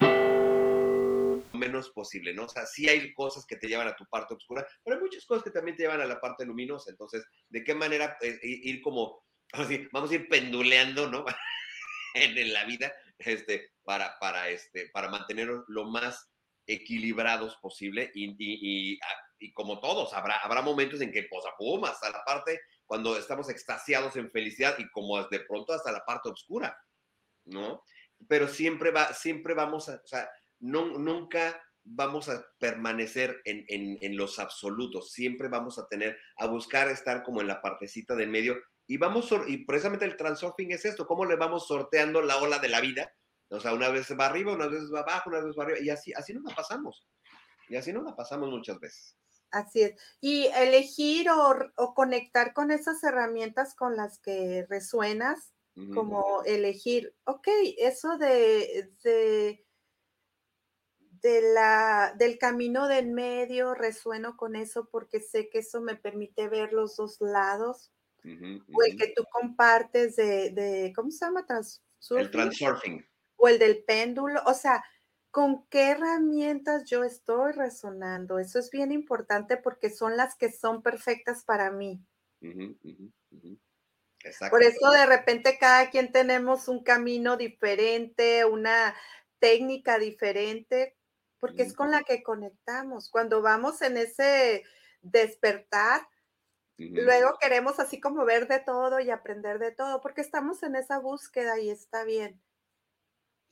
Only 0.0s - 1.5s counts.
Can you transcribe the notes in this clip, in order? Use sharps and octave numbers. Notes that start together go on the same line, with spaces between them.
B3 G4 A4 B4 E5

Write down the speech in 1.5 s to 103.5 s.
menos posible, ¿no? O sea, sí hay cosas que te llevan a tu parte oscura, pero hay muchas cosas que también te llevan a la parte luminosa. Entonces, ¿de qué manera eh, ir como vamos a ir penduleando, ¿no? en, la vida, este, para, para, este, para mantenernos lo más equilibrados posible y, como todos, habrá, habrá momentos en que, pues, pum, hasta la parte cuando estamos extasiados en felicidad y como de pronto hasta la parte oscura, ¿no? Pero siempre va, siempre vamos a, o sea, no, nunca vamos a permanecer en, en, en, los absolutos, siempre vamos a tener, a buscar estar como en la partecita de medio y vamos, y precisamente el transurfing es esto, cómo le vamos sorteando la ola de la vida. O sea, una vez va arriba, una vez va abajo, una vez va arriba, y así, así nos la pasamos. Y así nos la pasamos muchas veces. Así es. Y elegir o, conectar con esas herramientas con las que resuenas, como elegir, ok, eso de, de, de, la, del camino del medio, resueno con eso porque sé que eso me permite ver los dos lados o el que tú compartes de, ¿cómo se llama? El transurfing. O el del péndulo, o sea, ¿con qué herramientas yo estoy resonando? Eso es bien importante porque son las que son perfectas para mí. Por eso de repente cada quien tenemos un camino diferente, una técnica diferente, porque es con la que conectamos. Cuando vamos en ese despertar, Luego queremos así como ver de todo y aprender de todo, porque estamos en esa búsqueda y está bien.